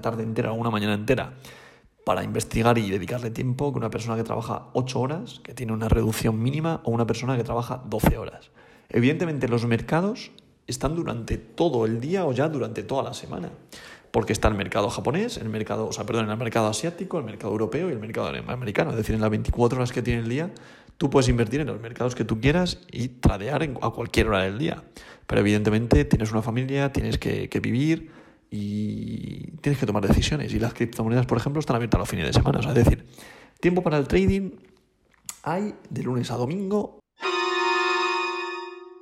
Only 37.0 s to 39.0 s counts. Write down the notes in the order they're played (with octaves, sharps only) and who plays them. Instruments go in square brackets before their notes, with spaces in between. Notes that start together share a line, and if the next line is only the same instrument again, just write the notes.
[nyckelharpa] F4 F#4 [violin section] A#5 D#6 A6